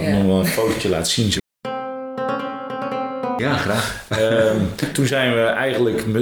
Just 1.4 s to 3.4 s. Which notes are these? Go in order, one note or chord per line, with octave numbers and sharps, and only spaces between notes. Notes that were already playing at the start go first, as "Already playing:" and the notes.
C4
C4
C#4
C4
C4
C#4
C4
B3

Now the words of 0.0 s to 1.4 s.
Ja. nog wel een fotootje laten zien. zo.